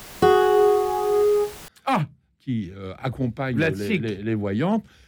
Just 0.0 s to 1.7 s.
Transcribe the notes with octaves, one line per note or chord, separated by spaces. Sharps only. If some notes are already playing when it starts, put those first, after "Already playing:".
F#4 G#4